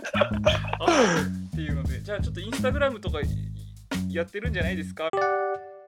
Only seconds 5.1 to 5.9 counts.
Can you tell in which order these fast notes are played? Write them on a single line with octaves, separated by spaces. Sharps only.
G4 D5 F#5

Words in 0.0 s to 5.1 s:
あっていうのでじゃあちょっとインスタグラムとかやってるんじゃないですか？